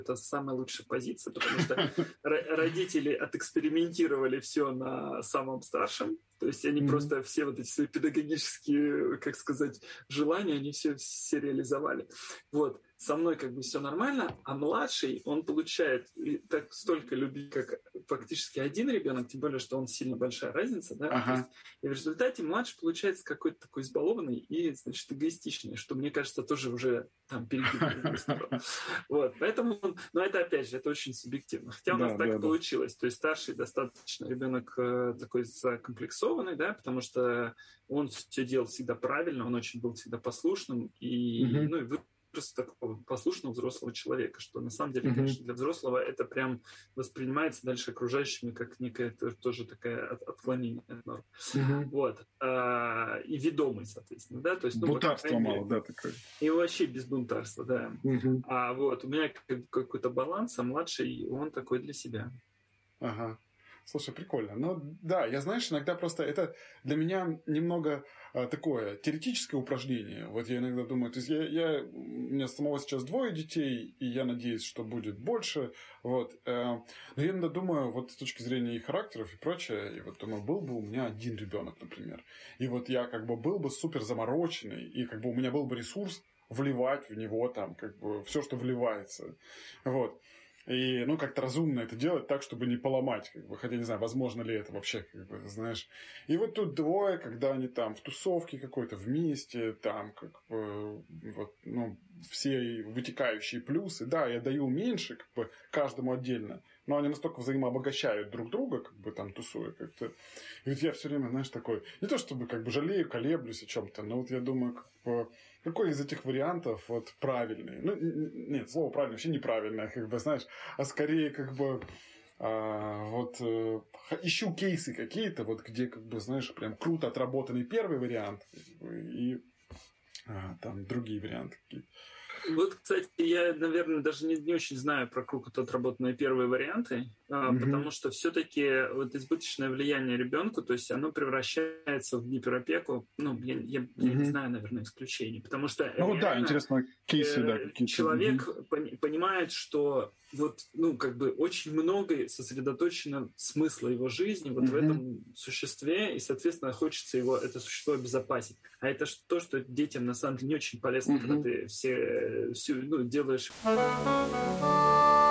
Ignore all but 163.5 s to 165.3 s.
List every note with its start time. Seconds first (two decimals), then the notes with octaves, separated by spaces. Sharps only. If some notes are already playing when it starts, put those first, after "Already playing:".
163.66 A3
163.76 D3 B3
163.97 D2
164.04 C#4
164.18 D2
164.32 B3
164.39 F#3
164.60 D3 D4
164.81 D2
165.03 D2